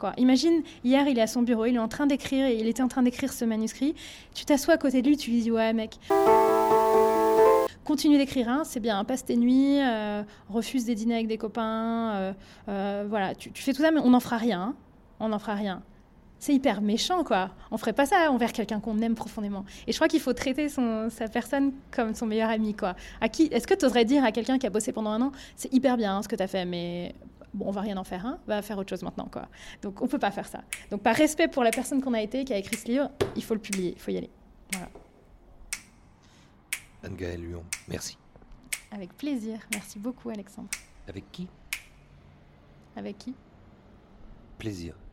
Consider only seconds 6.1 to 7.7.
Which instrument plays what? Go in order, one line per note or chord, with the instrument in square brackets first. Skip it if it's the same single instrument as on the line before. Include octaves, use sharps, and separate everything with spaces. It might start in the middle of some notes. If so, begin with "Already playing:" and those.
Already playing: [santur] E4 G4
A3 A4
E4
A3 A4
A3 G4
E4
E4 A4
C5